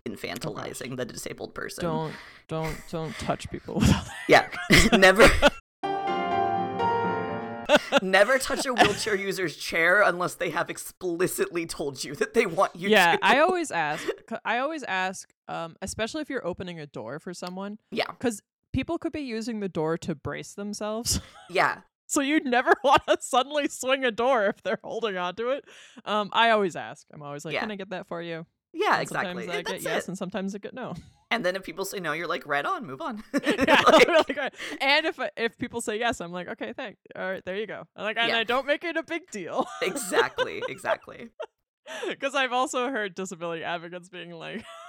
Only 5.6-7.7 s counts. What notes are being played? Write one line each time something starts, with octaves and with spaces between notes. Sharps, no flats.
D3 G4 G5
G3 C4 F4 F5
A2 G4 G5
F3 C4
A2 A#4 A#5
F3 A3 C4
A#2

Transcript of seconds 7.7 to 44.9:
never touch a wheelchair user's chair unless they have explicitly told you that they want you yeah, to. I always ask. I always ask, um, especially if you're opening a door for someone, yeah. because people could be using the door to brace themselves. Yeah. so you never want to suddenly swing a door if they're holding onto it. Um, I always ask. I'm always like, Yeah. "Can I get that for you?" Yeah, And exactly. Sometimes I get yes, it. and sometimes I get no. And then if people say no, you're like, right on, move on. Yeah, Like, like, uh, and if if people say yes, I'm like, okay, thank. All right, there you go. I'm like, and Yeah. I don't make it a big deal exactly, exactly. because I've also heard disability advocates being like,